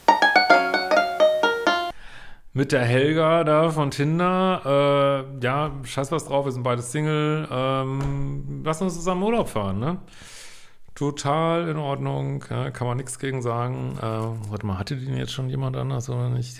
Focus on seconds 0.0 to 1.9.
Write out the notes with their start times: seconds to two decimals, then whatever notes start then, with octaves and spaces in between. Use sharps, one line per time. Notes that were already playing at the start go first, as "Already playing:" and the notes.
0.08 A#5
0.22 G#5
0.36 F#5
0.50 F#3 C#4 F5
0.74 F#5
0.91 D#5
0.97 F5
1.20 D#5
1.43 A#4
1.67 F4